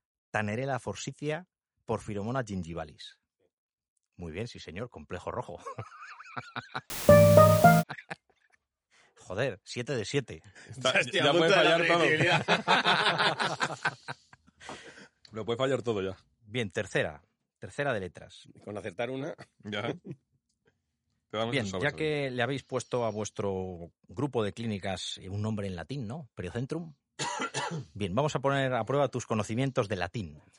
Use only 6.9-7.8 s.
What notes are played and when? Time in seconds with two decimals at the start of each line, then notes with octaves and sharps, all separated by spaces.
7.09 G#2 E3 A3 D5
7.37 D#5
7.64 E3 A3 F5